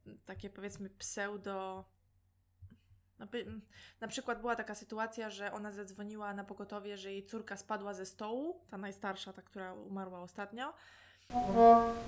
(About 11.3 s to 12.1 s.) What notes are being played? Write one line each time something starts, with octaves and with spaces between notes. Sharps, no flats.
B3
C#3
G3
A#3